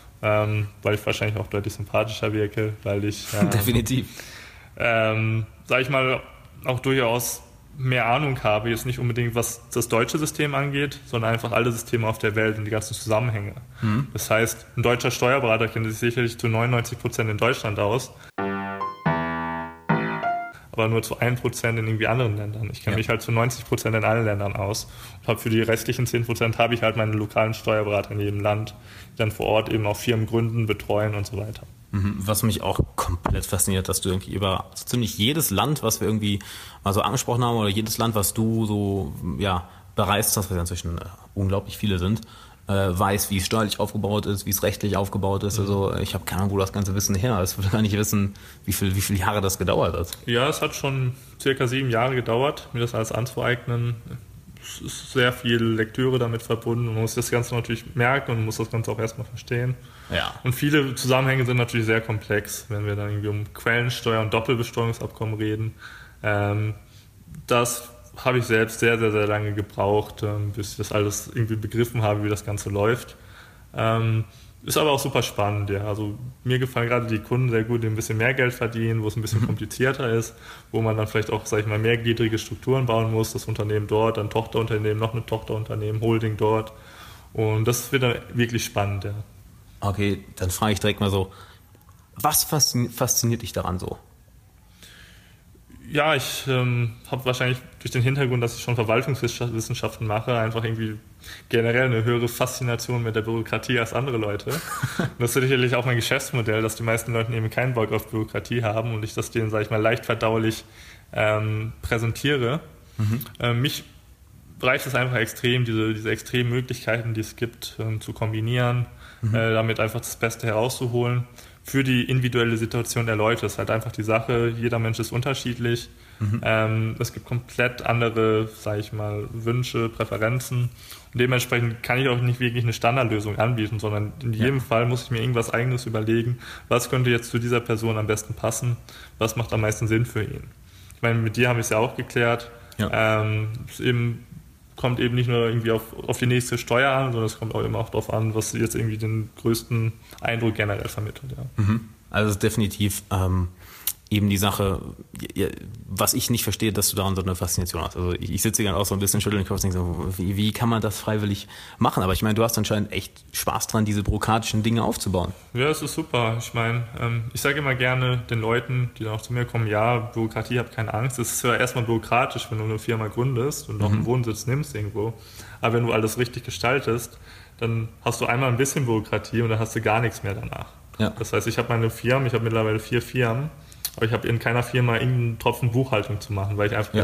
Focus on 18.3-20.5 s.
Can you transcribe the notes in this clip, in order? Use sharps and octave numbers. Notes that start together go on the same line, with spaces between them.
G2
C6
E2
A1
F5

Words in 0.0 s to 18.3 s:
ähm, weil ich wahrscheinlich auch deutlich sympathischer wirke, weil ich ähm, definitiv, ähm, sage ich mal, auch durchaus mehr Ahnung habe, jetzt nicht unbedingt was das deutsche System angeht, sondern einfach alle Systeme auf der Welt und die ganzen Zusammenhänge. Mhm. Das heißt, ein deutscher Steuerberater kennt sich sicherlich zu 99 Prozent in Deutschland aus,